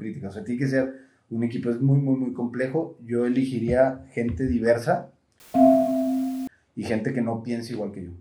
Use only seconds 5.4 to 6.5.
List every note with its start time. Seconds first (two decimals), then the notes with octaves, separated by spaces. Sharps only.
5.54 C4 E5 F5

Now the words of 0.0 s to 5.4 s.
crítica. O sea, tiene que ser un equipo, es muy, muy, muy complejo. Yo elegiría gente diversa